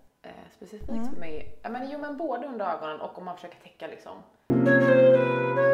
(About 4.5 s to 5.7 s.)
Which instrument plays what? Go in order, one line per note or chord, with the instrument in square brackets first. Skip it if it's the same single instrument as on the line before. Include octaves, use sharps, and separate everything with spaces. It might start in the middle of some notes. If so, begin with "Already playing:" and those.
Already playing: [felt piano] C3 F3 A#3 C#4
[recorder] C#5
C#5
C5
C5
B4
C#5